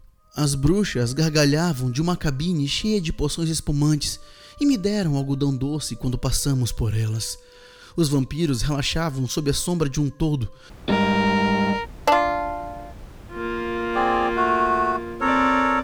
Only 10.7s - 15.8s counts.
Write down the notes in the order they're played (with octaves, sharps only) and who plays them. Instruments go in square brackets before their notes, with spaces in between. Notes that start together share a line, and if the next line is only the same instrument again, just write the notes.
[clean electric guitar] G#2 G3 [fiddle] A#4
[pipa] D4 F4
[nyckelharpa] A#3 F4
[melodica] C4 G#4 D5
A3 F#4
[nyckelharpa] C4 D5 [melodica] A4 A#4 C#5